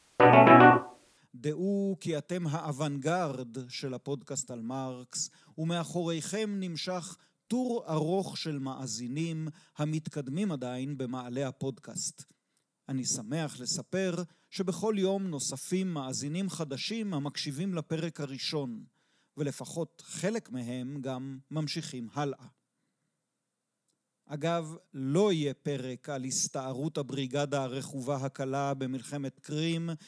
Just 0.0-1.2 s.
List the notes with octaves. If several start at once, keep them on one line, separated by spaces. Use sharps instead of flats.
B2 B3 D4
A3 C#4
B2 C#4 E4
D4 F#4